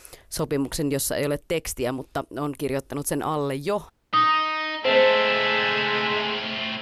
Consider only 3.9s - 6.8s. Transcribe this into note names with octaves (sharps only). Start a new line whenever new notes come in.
D#4 D#6
G#3 A3 C4 C5 E5 A5